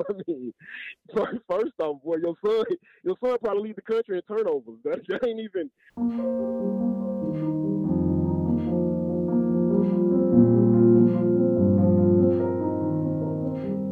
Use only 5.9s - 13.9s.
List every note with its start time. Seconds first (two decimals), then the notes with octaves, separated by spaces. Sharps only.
5.97 A#3
6.18 C5
6.39 G4
6.59 G3
6.80 A#3
7.00 C5
7.22 D#3
7.42 D#4
7.63 G3
7.84 F2
8.04 D#3
8.25 D#4
8.45 A#3
8.66 F3
8.86 F4
9.08 F3
9.28 A#3
9.49 F3
9.70 G3
9.91 F4
10.11 C4
10.32 A#2
10.53 G3
10.73 F4
10.94 F3
11.14 F4
11.35 C4
11.56 G2
11.77 F3
11.98 F4
12.18 C4
12.40 A#4
12.60 D#4
12.81 D#3
13.01 C4
13.21 A#4
13.42 C4
13.63 G3